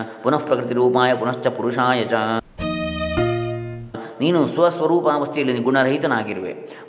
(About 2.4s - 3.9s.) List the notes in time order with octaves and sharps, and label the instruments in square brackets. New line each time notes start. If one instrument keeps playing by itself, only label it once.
[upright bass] D#2 F3 [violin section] D#5
[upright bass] A#2 [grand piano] F4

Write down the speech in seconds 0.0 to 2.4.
ಪುನಃ ಪ್ರಕೃತಿರೂಪಾಯ ಪುನಶ್ಚ ಪುರುಷಾಯ ಚ,